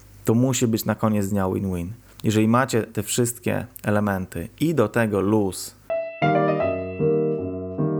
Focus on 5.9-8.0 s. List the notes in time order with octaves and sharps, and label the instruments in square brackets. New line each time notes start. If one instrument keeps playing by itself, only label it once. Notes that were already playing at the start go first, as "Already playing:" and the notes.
Already playing: [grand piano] E5
[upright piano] D#3 G3 A#3 [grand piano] F5
[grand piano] D5
D#5
[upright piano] F#2 [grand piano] E5
[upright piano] D#3 G3 A#3
F#2
D#3 G3 A#3